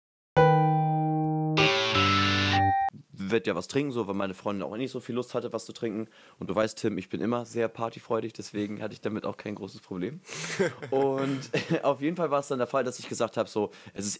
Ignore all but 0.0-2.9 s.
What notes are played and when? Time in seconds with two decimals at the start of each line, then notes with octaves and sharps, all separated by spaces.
0.37 D#3 B4 G5
1.58 A2 G4 C#5 B5
1.95 G2 B2 D3 E6
2.19 A6
2.52 G5 A#6